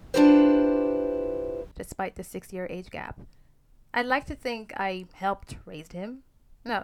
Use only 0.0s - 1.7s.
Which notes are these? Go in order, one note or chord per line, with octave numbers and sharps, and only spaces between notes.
D4 E4 F4 G4 B4 C5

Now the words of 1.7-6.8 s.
despite the six year age gap. I'd like to think I helped raise him. No,